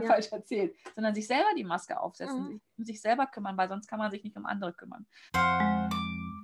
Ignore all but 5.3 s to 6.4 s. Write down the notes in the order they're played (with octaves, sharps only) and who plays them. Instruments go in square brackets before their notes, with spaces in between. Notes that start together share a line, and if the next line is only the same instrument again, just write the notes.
[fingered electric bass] F2 [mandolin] C5 F5 F#5
[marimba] G#3
[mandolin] D6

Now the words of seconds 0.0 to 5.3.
ja. falsch erzählt. Sondern sich selber die Maske aufsetzen, mhm. sich, um sich selber kümmern, weil sonst kann man sich nicht um andere kümmern.